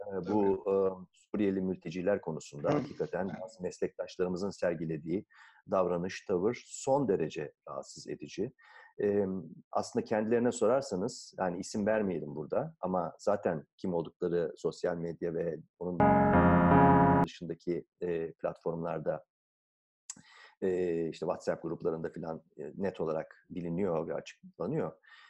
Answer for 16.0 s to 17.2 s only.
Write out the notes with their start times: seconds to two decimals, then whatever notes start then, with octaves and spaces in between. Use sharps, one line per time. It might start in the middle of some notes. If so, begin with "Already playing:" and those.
Already playing: F#1 C#3 G#3
16.33 F2
16.71 C#3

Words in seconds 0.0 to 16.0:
Tabii. Bu e, Suriyeli mülteciler konusunda hakikaten bazı meslektaşlarımızın sergilediği davranış, tavır son derece rahatsız edici. E, aslında kendilerine sorarsanız, yani isim vermeyelim burada ama zaten kim oldukları sosyal medya ve onun